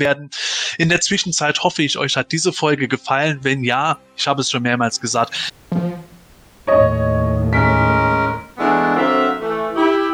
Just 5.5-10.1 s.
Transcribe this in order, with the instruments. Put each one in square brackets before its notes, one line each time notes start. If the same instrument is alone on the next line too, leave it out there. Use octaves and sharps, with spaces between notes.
[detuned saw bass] F3
[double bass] D#2 A2 [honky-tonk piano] C#5 D#5
[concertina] G#3 C#4 A#4 [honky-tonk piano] B6
[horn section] E3 G#3 A3 B3 D4
D3 F#3 A#3 C4 E5 F5
E3 A3
E4 G4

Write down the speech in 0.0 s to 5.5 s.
werden. In der Zwischenzeit hoffe ich, euch hat diese Folge gefallen. Wenn ja, ich habe es schon mehrmals gesagt,